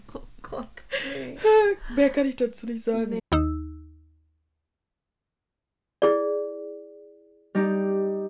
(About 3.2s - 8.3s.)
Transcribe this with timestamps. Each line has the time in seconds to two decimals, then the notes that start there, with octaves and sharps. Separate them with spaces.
3.32 D#2 D#4 E6
6.02 E4 G#4 D5
7.55 G3 D#4 G4